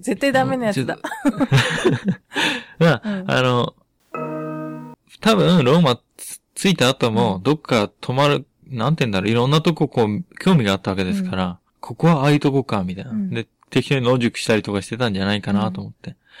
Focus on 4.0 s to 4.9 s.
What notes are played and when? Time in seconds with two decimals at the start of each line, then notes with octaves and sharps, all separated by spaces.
4.14 D#3 B3 D#4 A#4